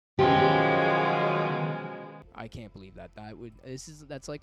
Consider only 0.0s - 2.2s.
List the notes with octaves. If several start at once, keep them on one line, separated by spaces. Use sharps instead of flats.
B2 D#3 F3 F#3 G#3 C#4 G4 C6